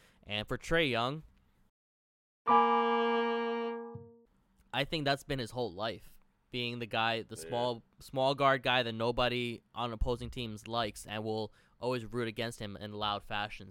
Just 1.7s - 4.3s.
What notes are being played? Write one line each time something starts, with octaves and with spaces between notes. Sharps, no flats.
A#3 G#5 B5 D6